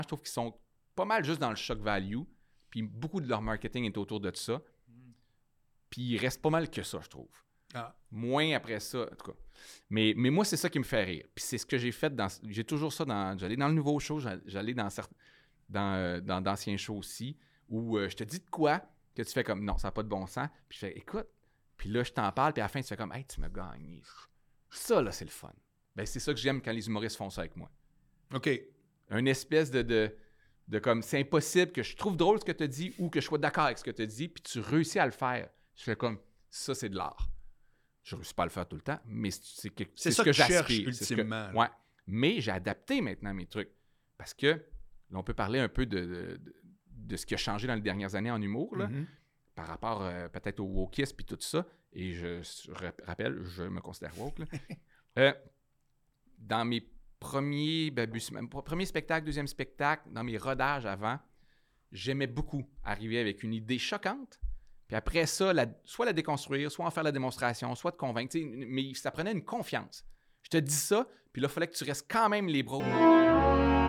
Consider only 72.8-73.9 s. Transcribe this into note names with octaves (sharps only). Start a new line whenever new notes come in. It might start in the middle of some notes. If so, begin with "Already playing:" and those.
Already playing: B2 G3 C4 F4 A4
E4
D2 C#3 F#3 A#3 C#4